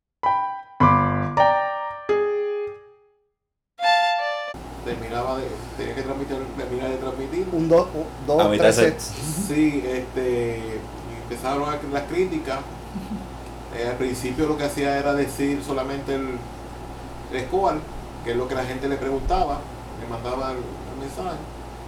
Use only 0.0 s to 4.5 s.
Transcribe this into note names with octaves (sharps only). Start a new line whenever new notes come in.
G5 B5
G1 B5 C6 D6
D5 G5 A#5
G#4
F5 A5
D5